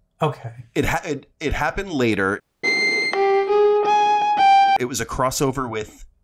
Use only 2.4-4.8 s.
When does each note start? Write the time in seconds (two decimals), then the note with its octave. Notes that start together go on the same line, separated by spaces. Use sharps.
2.64 C7
3.16 G4
3.50 G#4
3.85 G#5
4.37 G5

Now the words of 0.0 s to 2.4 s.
Okay. it ha- it, it happened later.